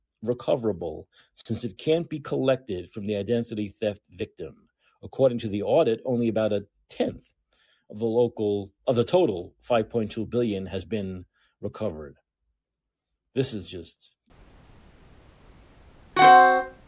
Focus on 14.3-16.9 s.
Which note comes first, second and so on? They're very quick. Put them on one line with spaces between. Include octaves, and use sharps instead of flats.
F#4 F#5 C4 C5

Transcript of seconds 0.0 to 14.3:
recoverable since it can't be collected from the identity theft victim. According to the audit, only about a tenth of the local of the total 5.2 billion has been recovered. This is just